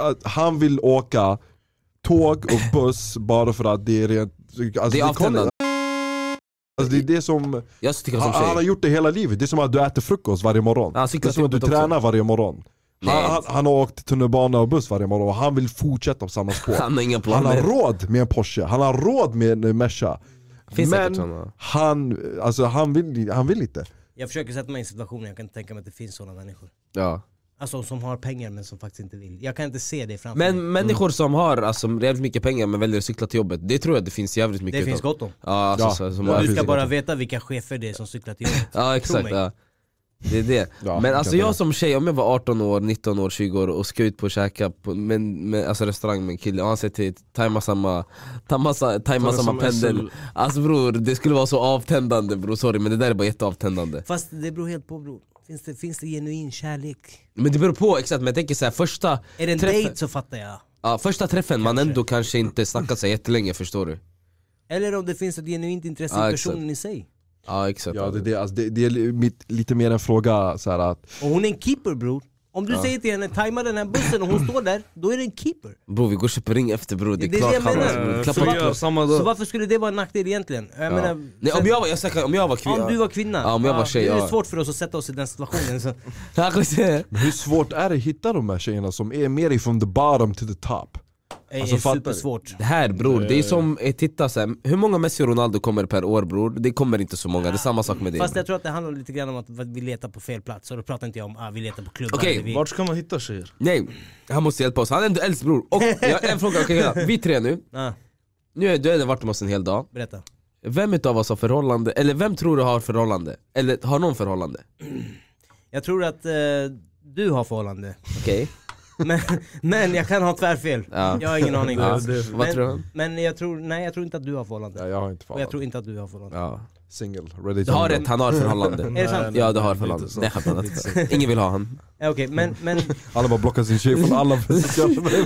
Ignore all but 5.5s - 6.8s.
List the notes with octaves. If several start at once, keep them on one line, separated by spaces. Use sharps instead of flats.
C#4 C6